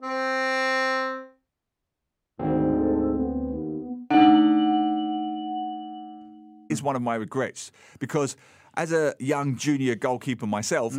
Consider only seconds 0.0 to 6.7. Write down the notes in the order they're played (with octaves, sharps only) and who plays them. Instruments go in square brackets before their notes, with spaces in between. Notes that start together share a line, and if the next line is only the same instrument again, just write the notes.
[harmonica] C4
[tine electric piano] D2 D3 C4 [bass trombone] G#2 [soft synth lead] D#3
[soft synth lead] A4
B3
[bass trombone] D#2
[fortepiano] D3 [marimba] A3 D#4 [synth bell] F#5 F#7